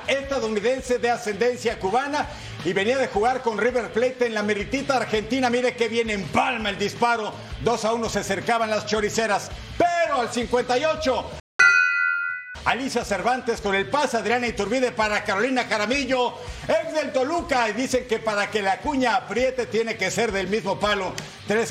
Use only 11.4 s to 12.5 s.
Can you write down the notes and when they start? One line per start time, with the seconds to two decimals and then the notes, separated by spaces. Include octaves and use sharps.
11.59 F6 F#6 B6 D#7